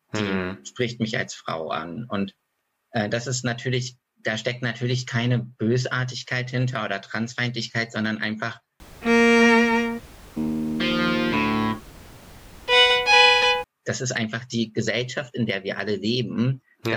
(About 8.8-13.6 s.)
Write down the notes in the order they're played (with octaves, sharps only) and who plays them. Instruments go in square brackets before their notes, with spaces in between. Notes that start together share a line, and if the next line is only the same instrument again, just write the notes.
[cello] A#3 A#4
[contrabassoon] D#2
[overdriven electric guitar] F3
[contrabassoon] D2 [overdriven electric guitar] A2
[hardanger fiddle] B4 F#5
B4 G#5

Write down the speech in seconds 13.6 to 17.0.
das ist einfach die Gesellschaft, in der wir alle leben, ja.